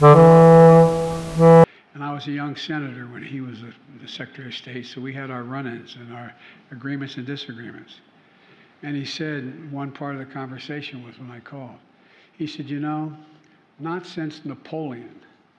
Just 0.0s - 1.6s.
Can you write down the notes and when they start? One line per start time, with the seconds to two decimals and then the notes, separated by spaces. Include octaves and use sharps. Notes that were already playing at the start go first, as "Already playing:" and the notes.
0.02 D3
0.14 E3
1.33 E3